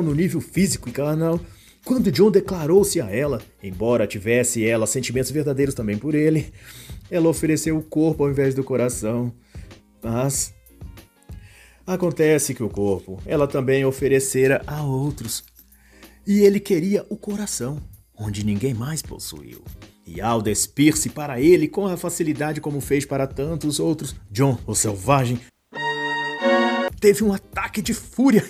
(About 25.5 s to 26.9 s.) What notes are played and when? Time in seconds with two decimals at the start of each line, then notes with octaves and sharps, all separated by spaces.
25.75 D3 A#5
26.41 A#3 B3 F4 C#5 F#5 A#5